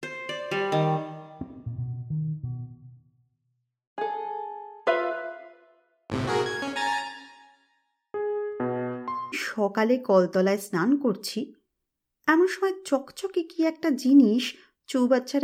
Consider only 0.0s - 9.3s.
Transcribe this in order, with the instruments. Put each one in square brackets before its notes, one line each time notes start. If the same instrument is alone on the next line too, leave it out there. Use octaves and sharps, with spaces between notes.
[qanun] C5
D5
G3
D#3
[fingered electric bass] C4
A#2
B2
D#3
B2
[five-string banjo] G#4 A4
F4 B4 E5 F5
[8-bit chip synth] G1 A2 C3
F#4 G#4 A#4
G#6
C#4
G#5 A#5 A6
[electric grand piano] G#4
B2
C6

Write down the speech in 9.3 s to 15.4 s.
সকালে কলতলায় স্নান করছি। এমন সময় চকচকে কি একটা জিনিস চৌবাচ্চার